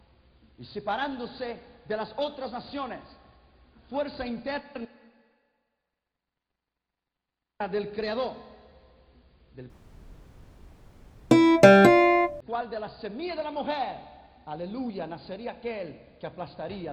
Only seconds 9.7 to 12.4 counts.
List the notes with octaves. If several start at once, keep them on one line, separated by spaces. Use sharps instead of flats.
E4
G3
F4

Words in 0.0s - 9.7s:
Y separándose de las otras naciones, fuerza interna del Creador del